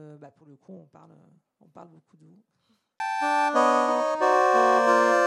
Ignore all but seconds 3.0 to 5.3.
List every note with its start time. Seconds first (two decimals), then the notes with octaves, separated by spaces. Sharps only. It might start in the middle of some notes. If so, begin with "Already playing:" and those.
Already playing: G5 A5
3.22 D4
3.54 B3 C#5 D#5
3.88 D#4
4.21 F#4 C5 D5
4.54 A#3
4.87 F4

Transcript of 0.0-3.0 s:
bah, pour le coup, on parle, on parle beaucoup de vous.